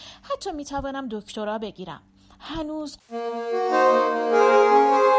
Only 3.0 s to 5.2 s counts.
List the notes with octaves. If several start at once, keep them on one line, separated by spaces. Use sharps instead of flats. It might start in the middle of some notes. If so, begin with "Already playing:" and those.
A#3
A#3
F#4
D#4 C5
A#3
A#3
G#4 A#4
C5
G#4 A#4
C#4
G#4 C5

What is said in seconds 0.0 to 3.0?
حتی می‌توانم دکترا بگیرم. هنوز